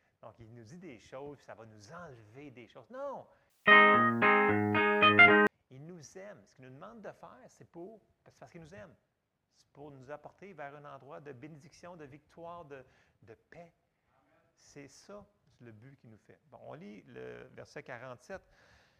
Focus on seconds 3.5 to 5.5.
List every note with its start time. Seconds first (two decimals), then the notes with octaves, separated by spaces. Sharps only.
3.67 G#3 C4 D#4 D#5
3.94 A#2
4.22 G#3 C4 D#4
4.49 G#2
4.75 G#3 D#4
5.02 G#2 D#5
5.19 F5
5.28 G#3 D#4